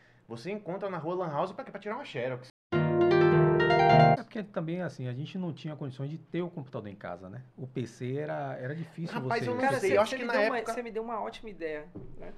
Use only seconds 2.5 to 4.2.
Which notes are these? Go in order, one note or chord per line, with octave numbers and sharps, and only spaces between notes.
G2 D#3 A#3 F4
F4
G4
A4
F1 D#2 D#3
A#4
F5
G5
D2 C3 D#3 A#3 F5
F5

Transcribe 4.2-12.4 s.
É porque também, assim, a gente não tinha condições de ter o computador em casa, né? O PC era, era difícil Rapaz, você... eu não Cara, sei, eu acho que na época... Uma, você me deu uma ótima ideia, né?